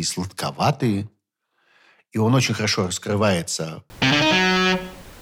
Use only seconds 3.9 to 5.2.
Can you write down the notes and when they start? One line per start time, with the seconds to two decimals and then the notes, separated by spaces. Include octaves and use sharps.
4.03 C3
4.12 D3
4.22 D#4
4.31 F#3